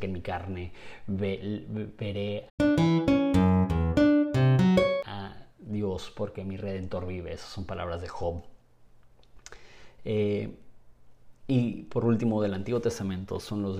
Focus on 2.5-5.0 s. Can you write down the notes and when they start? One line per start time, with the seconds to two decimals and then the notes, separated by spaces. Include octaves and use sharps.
2.60 D4
2.78 E3
3.08 C#4
3.34 F#2
3.70 E2
3.97 D4
4.34 C3
4.59 F#3
4.77 C#5